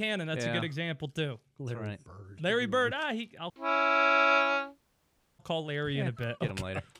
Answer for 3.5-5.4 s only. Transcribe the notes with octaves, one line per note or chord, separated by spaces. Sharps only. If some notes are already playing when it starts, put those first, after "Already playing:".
C#4 E4